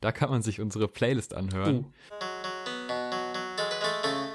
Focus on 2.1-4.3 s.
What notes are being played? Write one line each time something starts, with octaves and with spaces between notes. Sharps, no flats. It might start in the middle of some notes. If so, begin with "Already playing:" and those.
Already playing: G#3
F#3
F#3
B3
B2
F#3
F#3
G#3 A4
B4
G#3 A3 A4
C#3 A3 A4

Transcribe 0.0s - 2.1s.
da kann man sich unsere Playlist anhören. Uh.